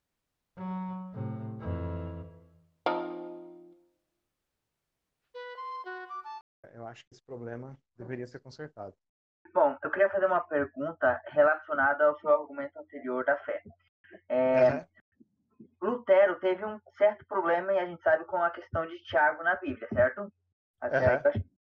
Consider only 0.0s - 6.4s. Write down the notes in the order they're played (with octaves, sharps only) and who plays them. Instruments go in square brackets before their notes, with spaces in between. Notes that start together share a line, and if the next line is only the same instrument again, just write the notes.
[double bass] F#3
A2 C3
F2 E3
[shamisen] F3 C4 D#4
[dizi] B4
C6
F#4
D6
A5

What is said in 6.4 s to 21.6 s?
eu acho que esse problema deveria ser consertado. Bom, eu queria fazer uma pergunta relacionada ao seu argumento anterior da fé. É, Lutero teve um certo problema e a gente sabe com a questão de Tiago na Bíblia, certo? Até uhum.